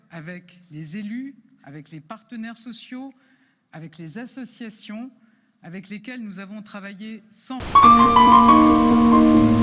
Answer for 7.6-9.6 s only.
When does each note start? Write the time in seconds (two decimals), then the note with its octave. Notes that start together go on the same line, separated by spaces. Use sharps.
7.75 C#6
7.83 A#3 D6
7.99 C6
8.05 A#3
8.16 B5
8.27 A#3
8.32 C6
8.48 D#4 C#6
8.69 A#3
8.91 A#3
9.12 D#4 C6
9.34 A2